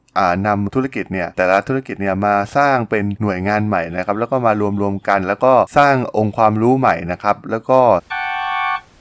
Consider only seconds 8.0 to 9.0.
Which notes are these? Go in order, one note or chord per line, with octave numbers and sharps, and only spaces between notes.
F#5 G5 A5 C#6 D6 F#6